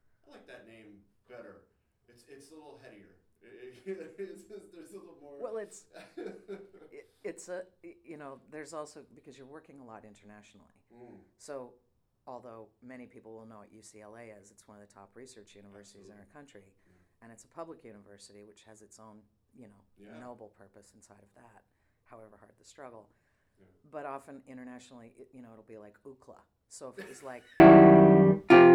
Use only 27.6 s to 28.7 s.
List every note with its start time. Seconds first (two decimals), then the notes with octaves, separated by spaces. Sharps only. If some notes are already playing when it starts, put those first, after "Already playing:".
Already playing: F#2 D#3 G3 E4 F#4
28.50 C3 F3 F4 G4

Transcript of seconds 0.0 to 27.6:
I like that name better. It's it's a little headier. it's, it's, there's a little more. Well, it's it, it's a you know there's also because you're working a lot internationally. Mm, So, although many people will know what UCLA is, it's one of the top research universities in our country, and it's a public university which has its own you know Yeah. noble purpose inside of that. However hard the struggle, Yeah. but often internationally, it, you know, it'll be like UCLA. So if it was like